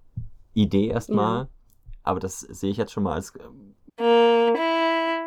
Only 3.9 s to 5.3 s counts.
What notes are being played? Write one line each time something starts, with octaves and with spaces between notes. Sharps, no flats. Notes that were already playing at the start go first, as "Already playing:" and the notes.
A#3
E4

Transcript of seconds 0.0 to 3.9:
Idee erstmal. Ja. Aber das sehe ich jetzt schon mal als ähm,